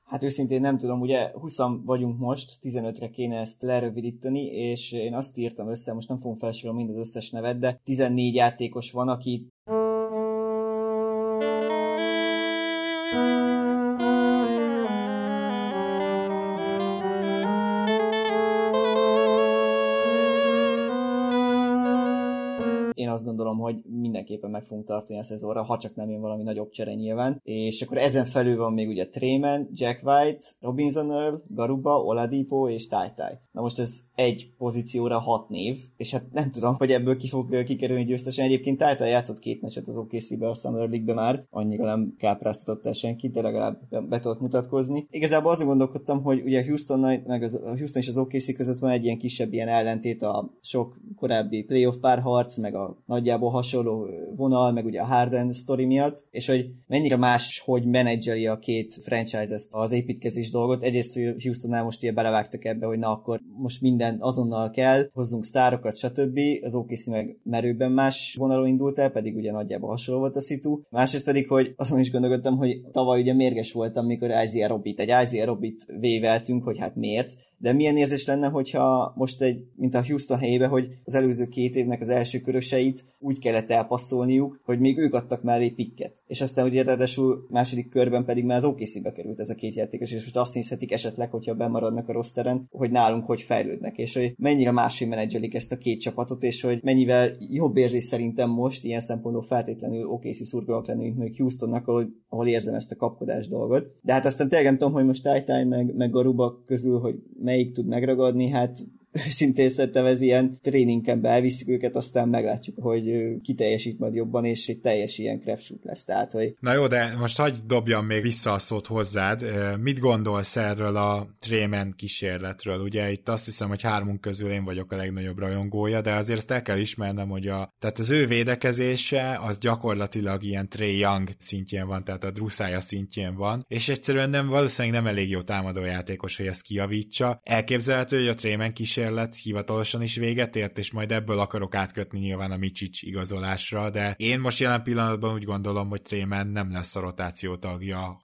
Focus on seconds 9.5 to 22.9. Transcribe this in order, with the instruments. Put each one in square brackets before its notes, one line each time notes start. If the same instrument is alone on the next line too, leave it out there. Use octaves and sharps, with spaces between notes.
[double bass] A3
A3
[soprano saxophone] D4
D4
D#4
E4
[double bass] B3
[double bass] B3 [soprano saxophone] F4
[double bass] A#3
[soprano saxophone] D4
C#4
C4
[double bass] G#3 [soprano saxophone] B3
[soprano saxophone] C4
C#4
B3
[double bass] G3 [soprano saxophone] C#4
[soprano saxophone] D4
D#4
[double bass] G3 [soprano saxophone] E4
[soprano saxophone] F4
[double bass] G3 [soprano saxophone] F#4
[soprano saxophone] E4
[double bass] G#3 [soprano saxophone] A#4
[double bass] A3 [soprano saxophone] A4
[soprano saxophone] G#4
A4
A4
[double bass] A3 [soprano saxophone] G#4
[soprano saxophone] C5
B4
C5
C#5
C5
C#5
[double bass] A#3
A#3
[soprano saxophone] C#5
[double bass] B3 [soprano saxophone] C5
[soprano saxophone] B4
C#5
C5
C#5
[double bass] A#3 [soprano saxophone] C#5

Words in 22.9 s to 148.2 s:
én azt gondolom, hogy mindenképpen meg fogunk tartani a szezonra, ha csak nem jön valami nagyobb csere nyilván. És akkor ezen felül van még ugye Trayman, Jack White, Robinson Earl, Garuba, Oladipo és Tai. Na most ez egy pozícióra hat név, és hát nem tudom, hogy ebből ki fog kikerülni győztesen. Egyébként Tai játszott két meccset az OKC-be a Summer League-be már, annyira nem kápráztatott el senkit, de legalább be tudott mutatkozni. Igazából azon gondolkodtam, hogy ugye Houston, meg az, Houston és az OKC között van egy ilyen kisebb ilyen ellentét a sok korábbi playoff párharc, meg a nagyjából hasonló vonal, meg ugye a Harden story miatt, és hogy mennyire más, hogy menedzseli a két franchise ezt az építkezés dolgot. Egyrészt, Houstonnál most ugye belevágtak ebbe, hogy na akkor most minden azonnal kell, hozzunk sztárokat, stb. Az OKC meg merőben más vonalon indult el, pedig ugye nagyjából hasonló volt a szitu. Másrészt pedig, hogy azon is gondolkodtam, hogy tavaly ugye mérges voltam, mikor Isaiah Robbit, egy Isaiah Robbit véveltünk, hogy hát miért, De milyen érzés lenne, hogyha most egy, mint a Houston helyébe, hogy az előző két évnek az első köröseit úgy kellett elpasszolniuk, hogy még ők adtak mellé pikket. És aztán ugye ráadásul második körben pedig már az OKC-be került ez a két játékos, és most azt nézhetik esetleg, hogyha bemaradnak a rosteren, hogy nálunk hogy fejlődnek, és hogy mennyire máshogy menedzselik ezt a két csapatot, és hogy mennyivel jobb érzés szerintem most ilyen szempontból feltétlenül OKC szurkolók lenni, mint mondjuk Houstonnak, ahol, ahol érzem ezt a kapkodás dolgot. De hát aztán tényleg nem tudom, hogy most Tájtáj meg, meg Garuba közül, hogy melyik tud megragadni, hát őszintén szerintem ez ilyen tréningken elviszik őket, aztán meglátjuk, hogy ki teljesít majd jobban, és egy teljes ilyen crapshoot lesz. Tehát, hogy... Na jó, de most hagyd dobjam még vissza a szót hozzád. Mit gondolsz erről a Trémen kísérletről? Ugye itt azt hiszem, hogy hármunk közül én vagyok a legnagyobb rajongója, de azért ezt el kell ismernem, hogy a, tehát az ő védekezése az gyakorlatilag ilyen Trey Young szintjén van, tehát a druszája szintjén van, és egyszerűen nem, valószínűleg nem elég jó támadójátékos, hogy ezt kiavítsa. Elképzelhető, hogy a Trémen kísérlet kísérlet hivatalosan is véget ért, és majd ebből akarok átkötni nyilván a Micsics igazolásra, de én most jelen pillanatban úgy gondolom, hogy Trémen nem lesz a rotáció tagja.